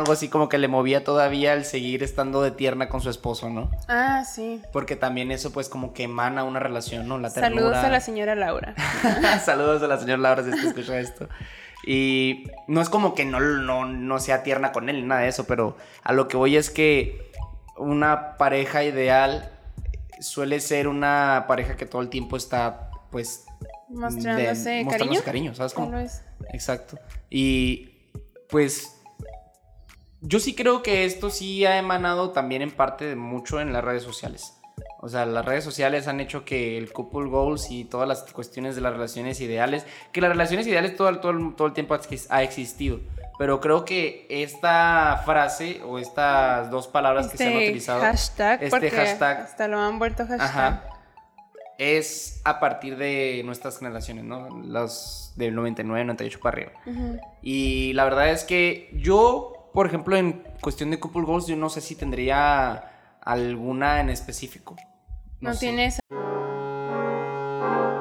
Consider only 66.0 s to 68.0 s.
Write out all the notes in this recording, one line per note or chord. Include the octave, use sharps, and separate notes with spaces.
C#3 G3 B3 D#4 G#4 B4
A#3 D4 G4 A#4 C#5
A#3 D#4 G4 C5